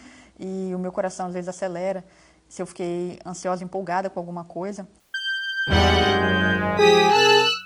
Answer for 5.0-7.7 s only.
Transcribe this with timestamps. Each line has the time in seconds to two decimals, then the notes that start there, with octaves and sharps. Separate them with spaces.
5.14 G6
5.70 G#1 E2 G3 G#3 F#5
6.07 F#2
6.79 F3 G#3 G4 G#4 D#6 B6
7.12 C3 A#4 A5 E6 F#6